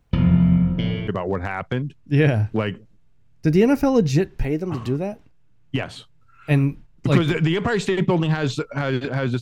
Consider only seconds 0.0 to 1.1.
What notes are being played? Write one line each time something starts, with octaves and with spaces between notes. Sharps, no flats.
F1 E2 F3
A2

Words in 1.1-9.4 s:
about what happened, yeah. like Did the NFL legit pay them to do that? yes, And like, because the, the Empire State Building has has has this